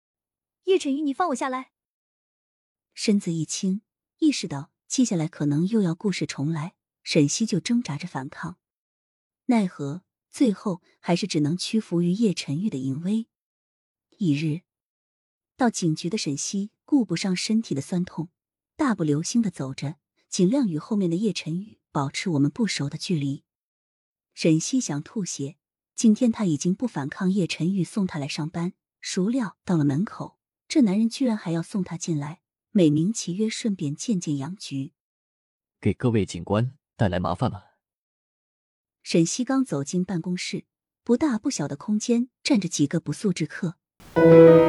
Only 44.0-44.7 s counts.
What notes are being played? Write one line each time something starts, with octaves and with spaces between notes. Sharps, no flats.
E3 B4
E4
D#4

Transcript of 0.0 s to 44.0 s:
叶晨玉，你放我下来！身子一轻，意识到接下来可能又要故事重来，沈西就挣扎着反抗，奈何最后还是只能屈服于叶晨玉的淫威。一日。到警局的沈西顾不上身体的酸痛，大步流星的走着，尽量与后面的叶晨宇保持我们不熟的距离。沈西想吐血，今天他已经不反抗叶晨宇送他来上班，孰料到了门口，这男人居然还要送他进来，美名其曰顺便见见杨局，给各位警官带来麻烦了。沈西刚走进办公室，不大不小的空间站着几个不速之客。